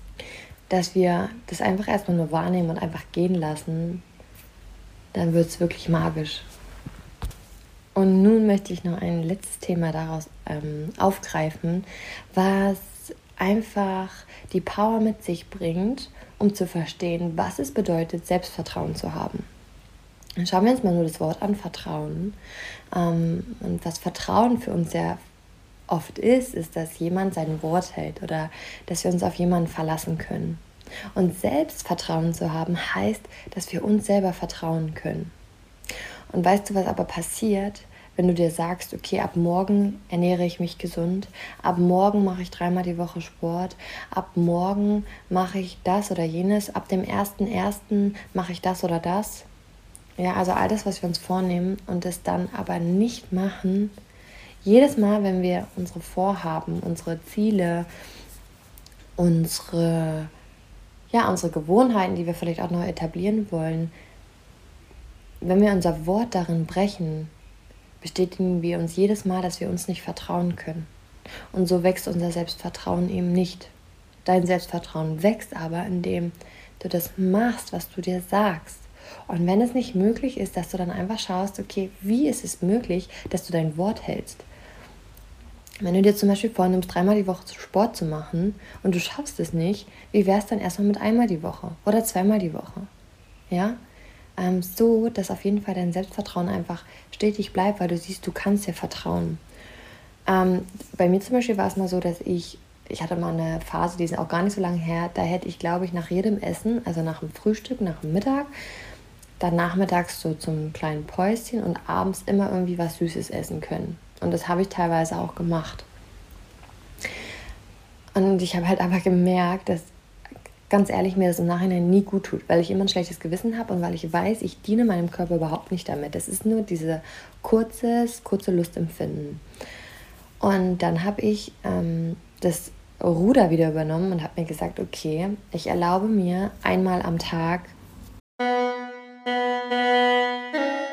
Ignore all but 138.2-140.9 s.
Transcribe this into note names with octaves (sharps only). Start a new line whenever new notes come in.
B3
B3
B3
D#4
C#4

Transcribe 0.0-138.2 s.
dass wir das einfach erstmal nur wahrnehmen und einfach gehen lassen, dann wird es wirklich magisch. Und nun möchte ich noch ein letztes Thema daraus ähm, aufgreifen, was einfach die Power mit sich bringt, um zu verstehen, was es bedeutet, Selbstvertrauen zu haben. Schauen wir uns mal nur das Wort an, Vertrauen. Ähm, und was Vertrauen für uns sehr oft ist, ist, dass jemand sein Wort hält oder dass wir uns auf jemanden verlassen können. Und Selbstvertrauen zu haben heißt, dass wir uns selber vertrauen können. Und weißt du, was aber passiert, wenn du dir sagst, okay, ab morgen ernähre ich mich gesund, ab morgen mache ich dreimal die Woche Sport, ab morgen mache ich das oder jenes, ab dem 1.1. mache ich das oder das. Ja, also all das, was wir uns vornehmen und es dann aber nicht machen, jedes Mal, wenn wir unsere Vorhaben, unsere Ziele, unsere, ja, unsere Gewohnheiten, die wir vielleicht auch noch etablieren wollen, wenn wir unser Wort darin brechen, bestätigen wir uns jedes Mal, dass wir uns nicht vertrauen können. Und so wächst unser Selbstvertrauen eben nicht. Dein Selbstvertrauen wächst aber, indem du das machst, was du dir sagst. Und wenn es nicht möglich ist, dass du dann einfach schaust, okay, wie ist es möglich, dass du dein Wort hältst? Wenn du dir zum Beispiel vornimmst, dreimal die Woche Sport zu machen und du schaffst es nicht, wie wäre es dann erstmal mit einmal die Woche oder zweimal die Woche? Ja, ähm, so, dass auf jeden Fall dein Selbstvertrauen einfach stetig bleibt, weil du siehst, du kannst dir vertrauen. Ähm, bei mir zum Beispiel war es mal so, dass ich, ich hatte mal eine Phase, die ist auch gar nicht so lange her, da hätte ich, glaube ich, nach jedem Essen, also nach dem Frühstück, nach dem Mittag, dann nachmittags so zum kleinen Päuschen und abends immer irgendwie was Süßes essen können Und das habe ich teilweise auch gemacht. Und ich habe halt aber gemerkt, dass ganz ehrlich mir das im Nachhinein nie gut tut, weil ich immer ein schlechtes Gewissen habe und weil ich weiß, ich diene meinem Körper überhaupt nicht damit. Das ist nur diese kurzes, kurze Lustempfinden. Und dann habe ich ähm, das Ruder wieder übernommen und habe mir gesagt, okay, ich erlaube mir einmal am Tag